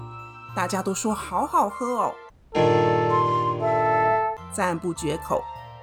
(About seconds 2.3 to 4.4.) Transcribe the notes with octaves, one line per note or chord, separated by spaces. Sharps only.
G2 A#2 D#3 A4
C6
A4 E5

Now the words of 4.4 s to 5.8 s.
赞不绝口。